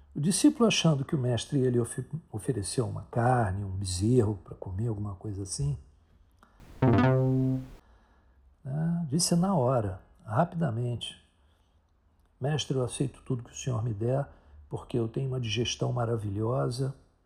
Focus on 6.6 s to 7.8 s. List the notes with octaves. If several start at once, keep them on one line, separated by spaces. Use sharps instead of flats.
C3
A#2
G2
B3
C3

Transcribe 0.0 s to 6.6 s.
O discípulo, achando que o mestre ele ofereceu uma carne, um bezerro para comer, alguma coisa assim,